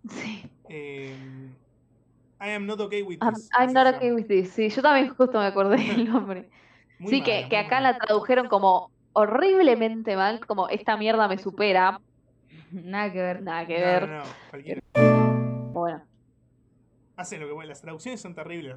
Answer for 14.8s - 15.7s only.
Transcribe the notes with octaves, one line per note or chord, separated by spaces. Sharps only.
B2 A3 D4 D5